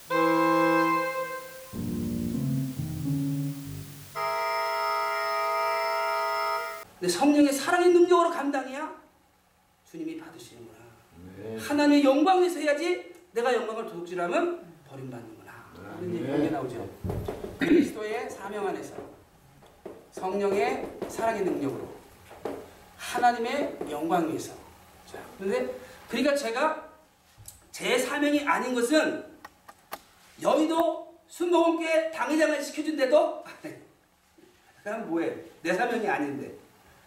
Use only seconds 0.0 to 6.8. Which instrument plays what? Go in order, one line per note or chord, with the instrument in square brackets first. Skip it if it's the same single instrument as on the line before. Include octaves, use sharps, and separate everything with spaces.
[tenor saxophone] E3 [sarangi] C5
[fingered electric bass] E1 A#1 G2 A#2
C#3 A3 B3 C4
F1 F2 C3 D#3
D3 C#4
G1
[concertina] G#4 A#4 E5 C6